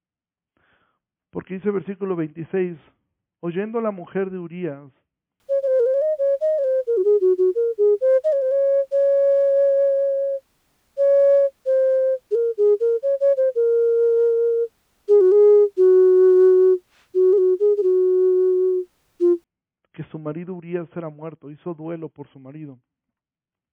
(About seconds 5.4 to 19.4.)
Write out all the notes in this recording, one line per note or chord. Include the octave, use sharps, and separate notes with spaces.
C#5
C#5
C5
A#4
C5
C#5
D#5
C#5
D#5
C#5
C5
A#4
F#4
G#4
F#4
F#4
A#4
G#4
C5
D#5
C#5
C5
C#5
C#5
C#5
C5
G#4
A#4
G#4
A#4
C#5
C#5
C5
A#4
G#4
F#4
G#4
F#4
F#4
G#4
F#4
G#4
G#4
F#4
F4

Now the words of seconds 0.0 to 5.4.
Porque dice versículo 26, oyendo la mujer de Urías